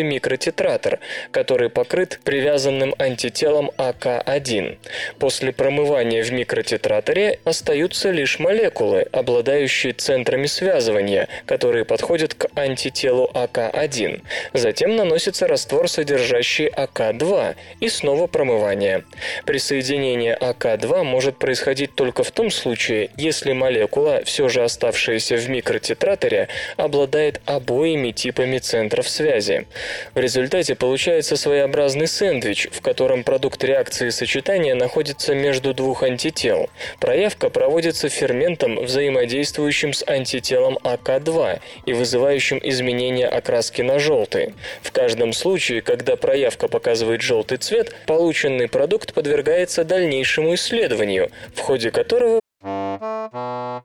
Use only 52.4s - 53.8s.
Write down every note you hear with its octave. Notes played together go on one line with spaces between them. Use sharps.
G2
A3
B2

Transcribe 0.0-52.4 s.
микротетратор, который покрыт привязанным антителом антителом АК1. После промывания в микротетраторе остаются лишь молекулы, обладающие центрами связывания, которые подходят к антителу АК1. Затем наносится раствор, содержащий АК2, и снова промывание. Присоединение АК2 может происходить только в том случае, если молекула, все же оставшаяся в микротетраторе, обладает обоими типами центров связи. В результате получается своеобразный сэндвич, в котором котором продукт реакции сочетания находится между двух антител. Проявка проводится ферментом, взаимодействующим с антителом АК2 и вызывающим изменение окраски на желтый. В каждом случае, когда проявка показывает желтый цвет, полученный продукт подвергается дальнейшему исследованию, в ходе которого